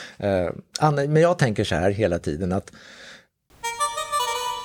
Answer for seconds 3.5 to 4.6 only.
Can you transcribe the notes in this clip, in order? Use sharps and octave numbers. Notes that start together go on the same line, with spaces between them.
A#4
D5
D#5
D5
B4
A#4
B4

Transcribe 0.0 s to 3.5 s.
Eh, men jag tänker så här hela tiden att